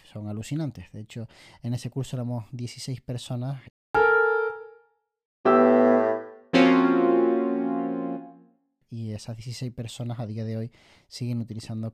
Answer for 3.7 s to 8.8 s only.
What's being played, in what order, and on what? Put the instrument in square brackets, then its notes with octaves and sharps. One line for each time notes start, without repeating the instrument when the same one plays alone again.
[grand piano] A4 A#4 [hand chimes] G#5 F6
[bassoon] A2 [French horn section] B3 [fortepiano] G4 E6
[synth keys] F3 A#3 C4 C#4 F4 F#4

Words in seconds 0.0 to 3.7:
son alucinantes. De hecho, en ese curso éramos 16 personas